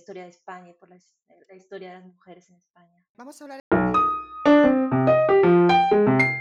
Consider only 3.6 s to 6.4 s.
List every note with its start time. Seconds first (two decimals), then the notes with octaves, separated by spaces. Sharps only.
3.72 B1
3.94 D#6
4.45 D4
4.64 C4
4.92 C3
5.07 D#5
5.29 G4
5.43 F3
5.69 G5
5.91 G#3
6.06 C3
6.19 C7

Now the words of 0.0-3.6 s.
historia de España y por la, la, historia de las mujeres en España. Vamos a hablar